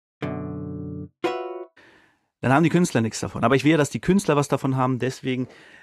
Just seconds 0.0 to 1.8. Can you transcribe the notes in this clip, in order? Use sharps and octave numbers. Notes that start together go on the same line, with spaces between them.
F#2 B2 D3
F4 F#4 B4 C#5 D#5 E5